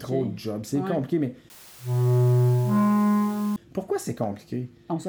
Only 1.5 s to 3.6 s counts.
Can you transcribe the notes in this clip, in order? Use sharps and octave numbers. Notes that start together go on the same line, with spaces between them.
B2
G#3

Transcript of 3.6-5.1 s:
pourquoi c'est compliqué? On se.